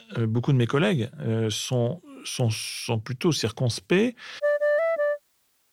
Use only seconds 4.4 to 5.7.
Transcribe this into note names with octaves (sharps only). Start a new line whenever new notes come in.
D5
D5
E5
D5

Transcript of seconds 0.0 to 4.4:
euh, beaucoup de mes collègues euh, sont, plutôt circonspects